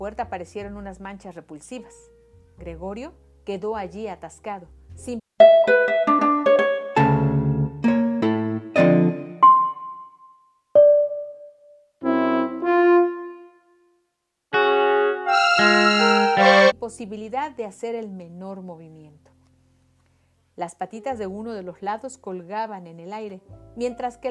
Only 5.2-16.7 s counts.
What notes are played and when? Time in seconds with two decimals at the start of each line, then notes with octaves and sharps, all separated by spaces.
5.40 E5
5.67 B4
5.88 E5
6.07 D4
6.21 D4
6.46 C#5
6.59 C#5
6.96 D2 C#3 A4 A5
7.84 A#3 C#5
8.22 A2 E4 A4
8.76 D3 F3 C4 D5 D#5
9.43 C6
10.75 D5
12.03 F#2 C4 E4
12.63 F4
14.54 C#4 F#4 G#4
15.27 F5 G5 E6 F6
15.59 G#3 F4
16.00 A#4 G5
16.37 G3 C5 D5 F5 C#6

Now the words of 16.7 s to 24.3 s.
posibilidad de hacer el menor movimiento. Las patitas de uno de los lados colgaban en el aire, mientras que